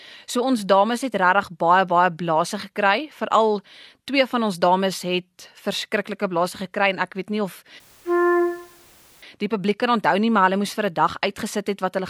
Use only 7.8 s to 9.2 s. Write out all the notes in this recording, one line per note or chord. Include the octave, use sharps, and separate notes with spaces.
F4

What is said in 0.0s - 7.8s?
So ons dames het regtig baie baie blaase gekry, veral twee van ons dames het verskriklike blaase gekry en ek weet nie of